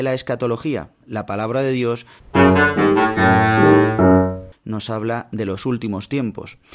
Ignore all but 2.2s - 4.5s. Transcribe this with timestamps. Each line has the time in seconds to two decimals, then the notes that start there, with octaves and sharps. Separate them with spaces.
2.35 F#2 C#3
2.55 D3
2.76 G#2 D#3 G3
2.96 A2
3.17 F#2 A2
3.58 D#3 G3
3.99 F#2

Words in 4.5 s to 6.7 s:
nos habla de los últimos tiempos.